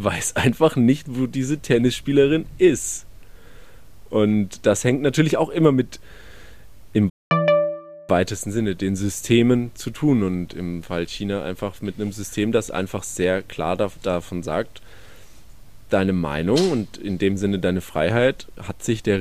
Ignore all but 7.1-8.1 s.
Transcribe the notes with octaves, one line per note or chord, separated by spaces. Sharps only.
E3 D5
D5